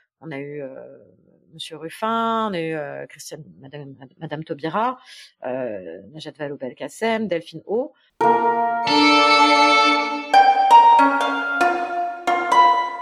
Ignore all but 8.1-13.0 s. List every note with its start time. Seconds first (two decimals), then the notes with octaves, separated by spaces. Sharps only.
8.21 A#3 A#4
8.87 D4 A4 C#7
10.34 G5
10.71 A#5
10.99 C#4
11.20 F5
11.61 F4
12.27 F4
12.52 B5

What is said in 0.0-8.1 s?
on, a eu euh, Monsieur Ruffin, on euh, Christiane, Madame, Madame Taubira, euh, Najat Vallaud-Belkacem, Delphine O.